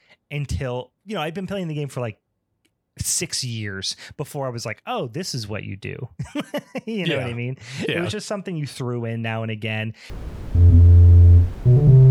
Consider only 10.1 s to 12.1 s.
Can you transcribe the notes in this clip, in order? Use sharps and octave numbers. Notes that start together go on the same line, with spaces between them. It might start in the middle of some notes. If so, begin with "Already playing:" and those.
F2
E2
F2
B2
D3
C3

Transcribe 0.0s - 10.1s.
until you know I've been playing the game for like six years before I was like, oh, this is what you do. you know what I Yeah. mean? It was just something you threw in now and again.